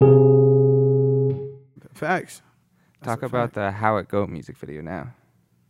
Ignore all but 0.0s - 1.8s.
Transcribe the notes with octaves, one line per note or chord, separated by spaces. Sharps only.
C3 G#4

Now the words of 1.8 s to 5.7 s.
Facts. Talk about the How It Go music video now.